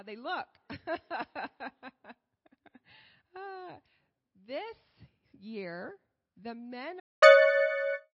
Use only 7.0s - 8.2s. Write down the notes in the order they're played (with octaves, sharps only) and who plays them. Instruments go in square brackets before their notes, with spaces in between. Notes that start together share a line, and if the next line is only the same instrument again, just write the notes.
[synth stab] C#5 D#5 F#6 A6 C#7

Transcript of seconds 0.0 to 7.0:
they look. uh, this year, the men